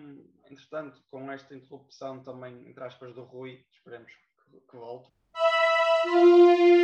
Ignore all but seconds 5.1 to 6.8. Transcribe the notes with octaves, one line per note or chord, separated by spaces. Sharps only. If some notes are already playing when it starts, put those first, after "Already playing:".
E5 B5
F4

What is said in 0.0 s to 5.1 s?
entretanto, com esta interrupção também, entre aspas, do Rui, esperemos que, que volte.